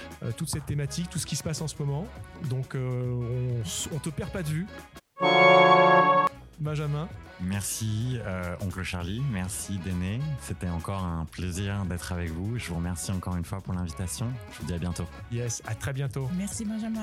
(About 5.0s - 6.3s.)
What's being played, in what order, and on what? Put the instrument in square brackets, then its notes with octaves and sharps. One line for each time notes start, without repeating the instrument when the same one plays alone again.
[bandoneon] D3 F3 F#3 [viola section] C#5 [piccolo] C#6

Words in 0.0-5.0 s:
toute cette thématique, tout ce qui se passe en ce moment. Donc on, on te perd pas de vue.